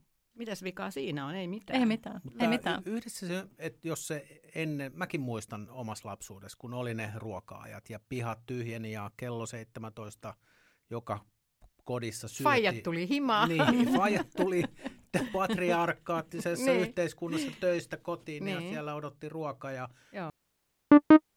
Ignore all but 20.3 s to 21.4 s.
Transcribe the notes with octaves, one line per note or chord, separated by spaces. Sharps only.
D4
D#4